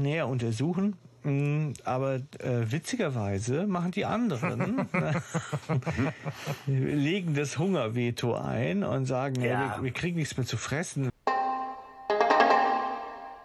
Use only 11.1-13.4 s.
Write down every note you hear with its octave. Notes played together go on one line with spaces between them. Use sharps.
C4
G#3
A#3
C4 D#4
A#3 C#4
C4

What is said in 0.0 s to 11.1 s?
näher untersuchen. Mm, Aber äh, witzigerweise machen die anderen, legen das Hungerveto ein und sagen, ja. Ja. wir, wir kriegen nichts mehr zu fressen,